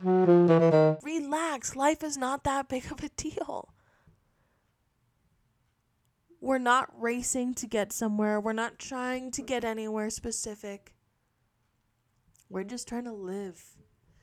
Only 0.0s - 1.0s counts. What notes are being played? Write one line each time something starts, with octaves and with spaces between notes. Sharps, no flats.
F#3
F3
E3
E3
D#3